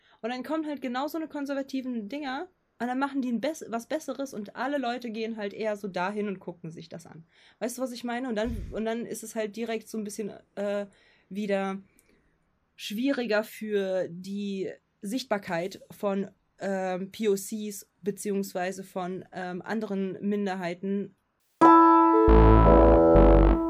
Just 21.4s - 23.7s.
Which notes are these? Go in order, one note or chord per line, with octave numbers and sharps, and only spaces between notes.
E4 A5
A4
A1
E2
G1